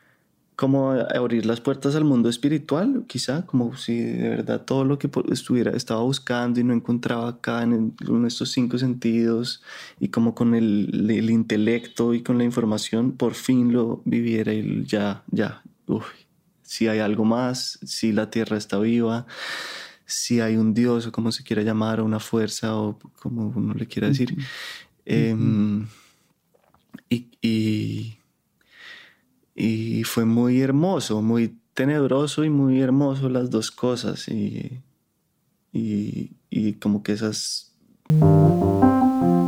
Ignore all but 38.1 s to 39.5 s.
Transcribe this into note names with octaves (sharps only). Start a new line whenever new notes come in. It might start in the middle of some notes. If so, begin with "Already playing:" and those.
Already playing: D#3
G2
F3
G2
C4
C4
F3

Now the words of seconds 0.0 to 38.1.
como abrir las puertas al mundo espiritual, quizá, como si de verdad todo lo que estuviera, estaba buscando y no encontraba acá en, estos cinco sentidos y como con el, el, intelecto y con la información, por fin lo viviera y ya, ya, uy, si hay algo más, si la tierra está viva, si hay un Dios o como se quiera llamar, o una fuerza o como uno le quiera decir. Em, y, y, fue muy hermoso, muy tenebroso y muy hermoso las dos cosas. Y, y, como que esas